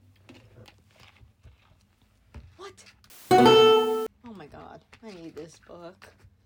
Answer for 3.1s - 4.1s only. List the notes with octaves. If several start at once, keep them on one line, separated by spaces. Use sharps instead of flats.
F#4
B3
A4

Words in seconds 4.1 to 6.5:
Oh my god, I need this book.